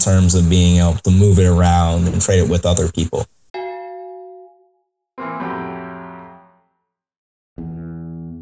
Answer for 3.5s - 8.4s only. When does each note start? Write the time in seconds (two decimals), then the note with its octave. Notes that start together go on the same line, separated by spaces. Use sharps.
3.54 F#4 F5 G#5
5.18 E3 A#3 C4
5.40 F2 A2 F#3 G4 G5
7.58 E2